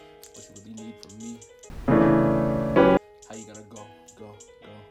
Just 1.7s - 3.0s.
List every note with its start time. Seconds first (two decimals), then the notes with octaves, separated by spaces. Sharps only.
1.88 C#3 E3 A3 D4
2.76 F#3 C#4 G4 B4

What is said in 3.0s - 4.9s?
How you gonna go, go, go,